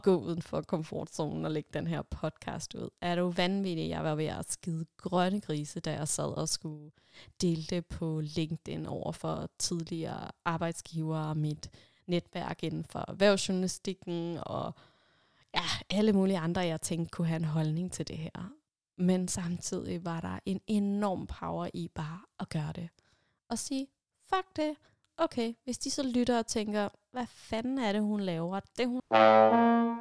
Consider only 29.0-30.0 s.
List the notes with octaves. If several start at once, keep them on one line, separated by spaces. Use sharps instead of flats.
A2
A#3